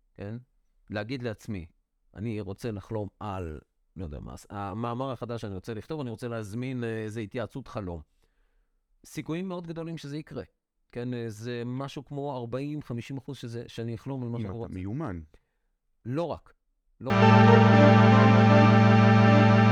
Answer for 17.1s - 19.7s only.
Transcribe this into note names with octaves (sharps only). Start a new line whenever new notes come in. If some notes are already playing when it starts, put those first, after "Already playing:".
Already playing: A2 G3
A4
A#4
D4
C4
D4
D4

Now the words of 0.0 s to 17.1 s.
כן? להגיד לעצמי, אני רוצה לחלום על, לא יודע מה, המאמר החדש שאני רוצה לכתוב, אני רוצה להזמין אה, איזו התייעצות חלום. סיכויים מאוד גדולים שזה יקרה. כן, אה, זה משהו כמו 40-50 אחוז שזה, שאני אחלום על מה שאני רוצה. אתה מיומן. לא רק, לא